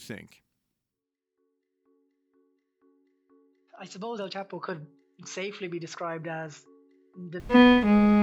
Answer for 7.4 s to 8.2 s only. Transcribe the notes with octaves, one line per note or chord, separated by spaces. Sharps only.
B3
G#3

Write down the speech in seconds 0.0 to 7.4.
think. I suppose El Chapo could safely be described as the